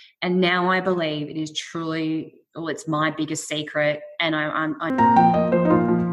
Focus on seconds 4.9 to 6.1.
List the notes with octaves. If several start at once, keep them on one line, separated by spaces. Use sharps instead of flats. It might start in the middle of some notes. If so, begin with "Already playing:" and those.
Already playing: C4
A#2 A#5
F3 G5
A#3 D#5
F3 C5
D#4
A#2 F4
F3